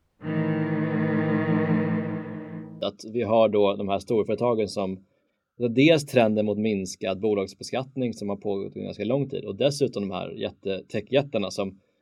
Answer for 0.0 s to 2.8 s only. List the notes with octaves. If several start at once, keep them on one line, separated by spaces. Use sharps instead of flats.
A2 D#3 E3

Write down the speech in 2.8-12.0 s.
Att vi har då de här storföretagen som dels trenden mot minskad bolagsbeskattning som har pågått under ganska lång tid och dessutom de här jätte, techjättarna som